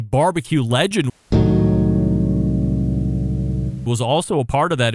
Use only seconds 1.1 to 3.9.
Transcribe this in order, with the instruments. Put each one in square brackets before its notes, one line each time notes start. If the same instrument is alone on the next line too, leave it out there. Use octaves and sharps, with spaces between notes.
[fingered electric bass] C2 A2 D#3 F#3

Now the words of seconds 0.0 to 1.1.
barbecue legend